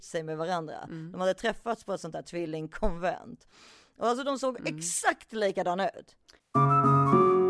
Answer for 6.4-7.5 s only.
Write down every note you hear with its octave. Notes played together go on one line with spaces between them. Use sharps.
C#3 D6
E6
C#3 D#6
C#6
F#3 D6